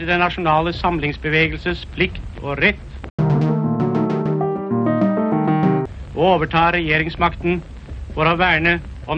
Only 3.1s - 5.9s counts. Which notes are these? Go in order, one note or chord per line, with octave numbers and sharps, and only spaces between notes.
C2 D#3
D3 A#3
D#3
A3
A#2
D3 F#3
D#3 A3
D#3 G3
D#3 G3
G4
G3
A#2
D#4
G3 D#4
A3
D#3
D#3
C3 F#3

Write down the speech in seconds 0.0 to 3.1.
det Den nasjonale samlingsbevegelses plikt og rett